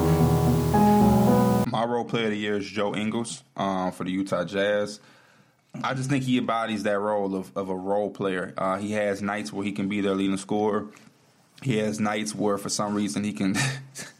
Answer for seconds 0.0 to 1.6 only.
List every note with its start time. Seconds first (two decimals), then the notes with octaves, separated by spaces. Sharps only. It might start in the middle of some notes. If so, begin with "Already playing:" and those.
Already playing: E2 D#3
0.19 B2
0.47 B2
0.74 G#3 G#5
1.01 B1
1.27 B3